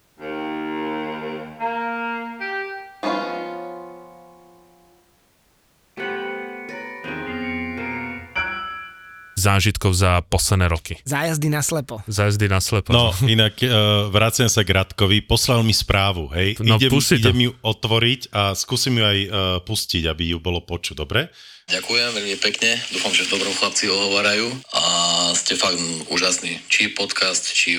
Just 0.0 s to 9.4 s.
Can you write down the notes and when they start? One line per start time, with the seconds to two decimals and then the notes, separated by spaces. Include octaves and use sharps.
0.20 D#2
1.60 A#3
2.40 G4
3.03 F3 B3 C#4 E4 F4
5.97 A3 B3 G4 C5 F#5
6.69 B4 C#5 A#5 A6 A#6 D7
7.04 E2 D#3 F3 C4 G#4 F#6 D7
7.27 F2 F3 B3 A#6 C7 F7
7.42 C#7
7.77 B2 A#3 A#4
8.36 E6 F#6 G#6 D7 F#7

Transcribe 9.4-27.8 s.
zážitkov za posledné roky. Zájazdy na slepo. Zajazdy na slepo. No, inak uh, vraciam sa k Radkovi, poslal mi správu, hej. No, idem, pusti idem ju otvoriť a skúsim ju aj uh, pustiť, aby ju bolo počuť, dobre? Ďakujem veľmi pekne, dúfam, že v dobrom chlapci ohovárajú a ste fakt úžasní. Či podcast, či